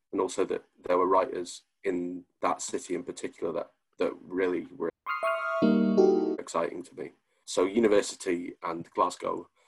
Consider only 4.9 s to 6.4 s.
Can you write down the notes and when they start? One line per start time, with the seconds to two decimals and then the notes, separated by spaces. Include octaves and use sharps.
5.06 C6 C#6 D#6 F6 C7
5.23 E5 C#6 D#6 F6
5.62 G3 A#3 D#4
5.97 D#4 E4 F#4 G4 A4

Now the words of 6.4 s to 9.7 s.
exciting to me. So university and Glasgow